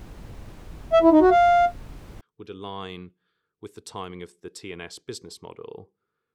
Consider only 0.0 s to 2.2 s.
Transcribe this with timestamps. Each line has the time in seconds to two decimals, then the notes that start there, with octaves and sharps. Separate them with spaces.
0.93 E5
1.02 E4
1.12 D#4
1.21 F#4
1.31 F5